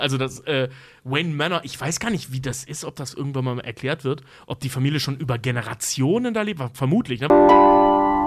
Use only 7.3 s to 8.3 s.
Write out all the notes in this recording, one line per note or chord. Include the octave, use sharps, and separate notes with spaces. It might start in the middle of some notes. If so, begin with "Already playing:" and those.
Already playing: G3 D4 F4
B5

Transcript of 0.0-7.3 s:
Also das äh, Wayne Manor, ich weiß gar nicht, wie das ist, ob das irgendwann mal erklärt wird, ob die Familie schon über Generationen da lebt. Vermutlich, ne?